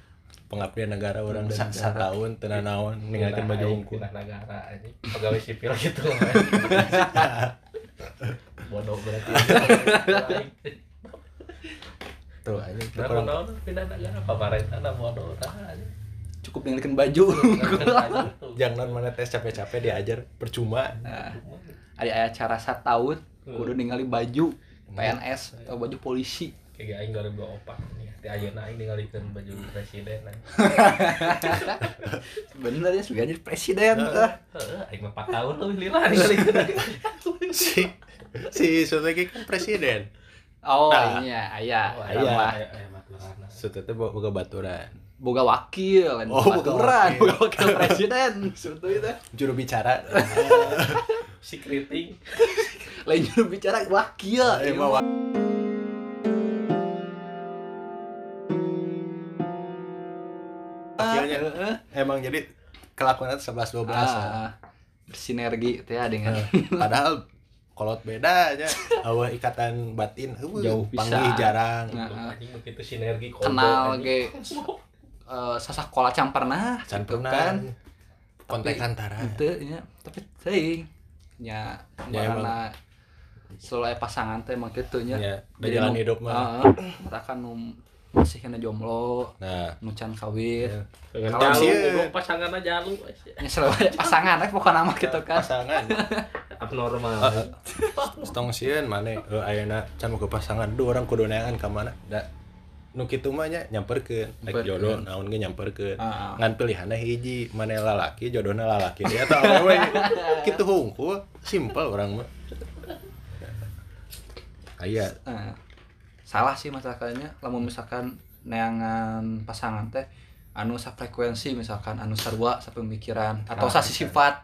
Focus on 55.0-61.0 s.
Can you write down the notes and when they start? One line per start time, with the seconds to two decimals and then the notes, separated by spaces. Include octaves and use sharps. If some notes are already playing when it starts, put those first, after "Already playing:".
Already playing: A#3 C4
55.34 G#3 A#3
56.24 G3 A3
56.69 F3 G3
58.49 E3 F#3
59.39 F3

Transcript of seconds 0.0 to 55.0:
pengabdian negara orang negara. satahun tenan naon ninggalkan baju unggul pindah negara ini pegawai sipil gitu bodoh berarti. Tuh aja Nah, bodoh pindah negara? Pemerintah nah bodoh cukup ninggalkeun baju. Jangan mana tes capek-capek diajar percuma. Nah, ada acara tahun kudu ningali baju PNS atau baju polisi. Kayak aing 2024 nih. di ayeuna aing ninggalikeun baju presiden aing. sebenarnya sudah jadi presiden tah Heeh, aing mah 4 tahun lebih lila ninggalikeun si si Suteki kan presiden oh Nah. iya aya Oh, aya. baturana. Suteki bawa boga baturan boga wakil Oh, baturan, wakil. boga wakil presiden sutu itu juru bicara Secreting. lain juru bicara wakil Ah, ieu emang mah.